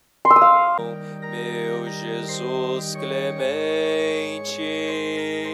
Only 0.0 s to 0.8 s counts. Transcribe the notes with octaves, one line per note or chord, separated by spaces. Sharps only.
C6
E6
D#6
F5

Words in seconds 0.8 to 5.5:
meu Jesus clemente,